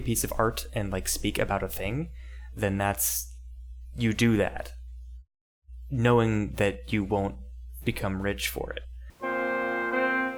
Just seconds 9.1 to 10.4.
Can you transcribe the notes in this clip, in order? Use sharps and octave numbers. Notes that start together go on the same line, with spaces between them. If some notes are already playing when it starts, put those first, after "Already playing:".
A#2 F3 C4 C5
C4 C5